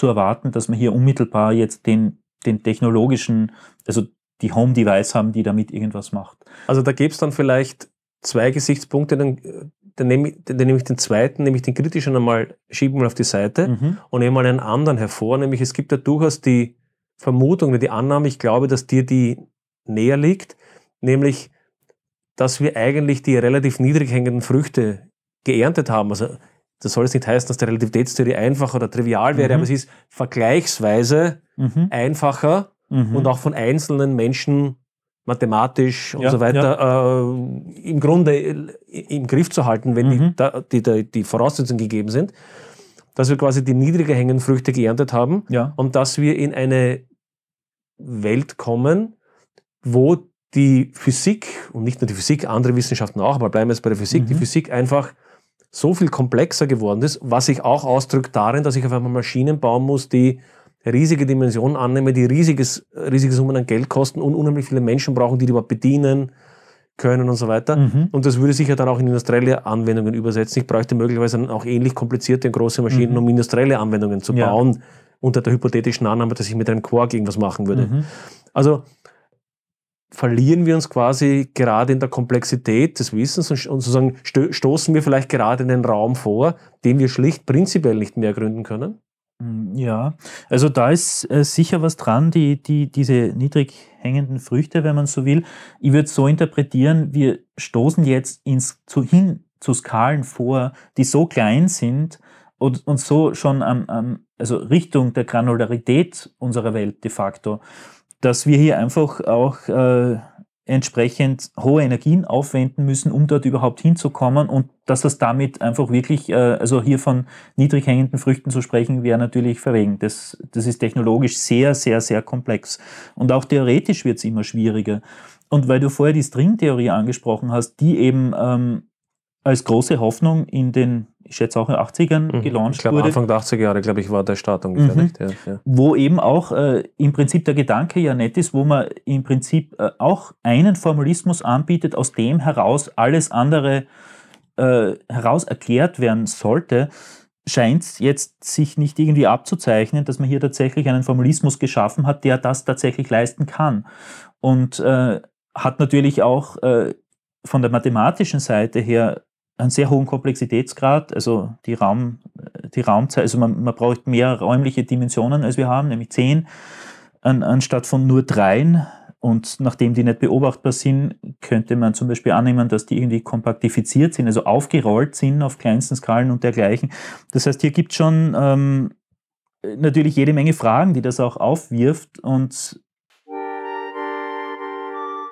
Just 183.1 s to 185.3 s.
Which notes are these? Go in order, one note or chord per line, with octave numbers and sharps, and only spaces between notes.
D4 G4 A#4 G5
A#5
D4 G4 A#4 C6
D4 G4 A#4 C6
D6